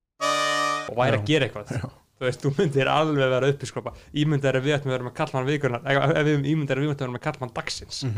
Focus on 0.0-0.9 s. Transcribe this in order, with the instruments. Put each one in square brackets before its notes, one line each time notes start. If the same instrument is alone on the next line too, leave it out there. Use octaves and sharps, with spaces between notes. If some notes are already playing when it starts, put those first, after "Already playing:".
[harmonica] D3 D5 D#5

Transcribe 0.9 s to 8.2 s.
og væri Já. að gera eitthvað þú veist, þú myndir alveg vera uppi sko, ímyndar ef við að vera með kallmann vikunar ef ef við ímyndar ef við ættum að með kallmann dagsins